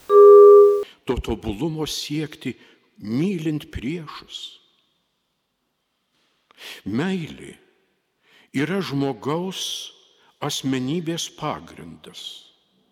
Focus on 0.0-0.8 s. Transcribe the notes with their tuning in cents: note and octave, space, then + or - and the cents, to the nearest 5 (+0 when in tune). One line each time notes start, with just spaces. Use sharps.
G#4 -25 B4 +0 D6 +0